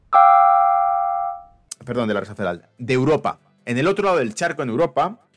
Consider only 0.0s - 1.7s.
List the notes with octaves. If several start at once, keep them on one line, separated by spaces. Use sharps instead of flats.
F5 G5 D6 E6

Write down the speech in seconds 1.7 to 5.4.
perdón, de la Reserva Federal, de Europa. En el otro lado del charco, en Europa,